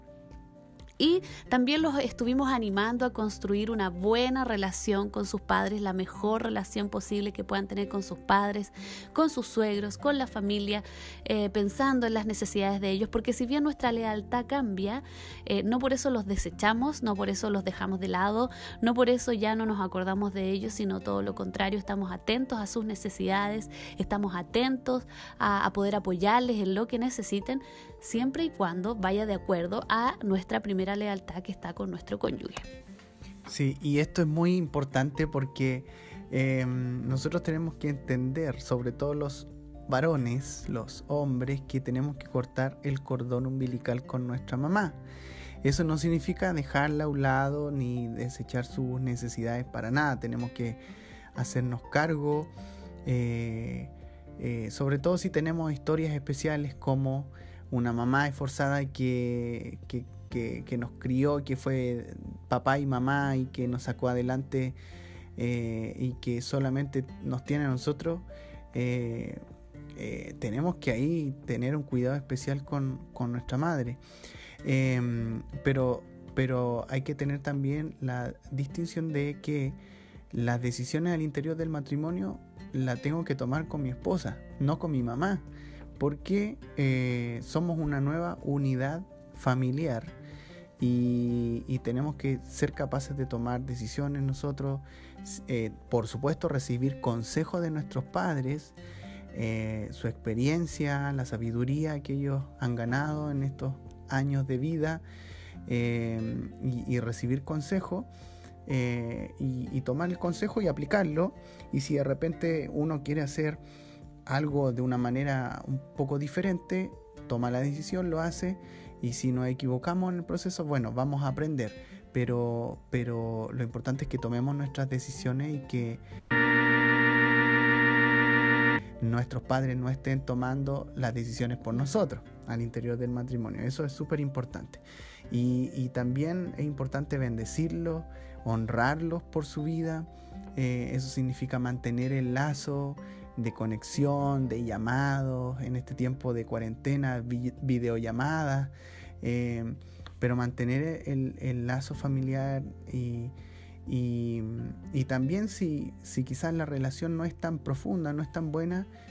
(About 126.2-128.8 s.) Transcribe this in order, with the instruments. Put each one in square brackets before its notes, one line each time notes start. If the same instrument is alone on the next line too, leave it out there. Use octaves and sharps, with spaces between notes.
[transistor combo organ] B2 A#3 D4 A#4